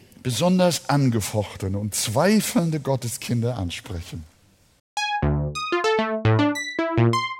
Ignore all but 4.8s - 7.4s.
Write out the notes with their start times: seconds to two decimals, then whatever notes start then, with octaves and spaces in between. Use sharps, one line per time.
4.97 G#5
5.22 D2
5.55 D#6
5.72 F4
5.84 A4
5.99 A3
6.25 A2
6.39 D4
6.55 B6
6.79 E4
6.98 A#2
7.13 C6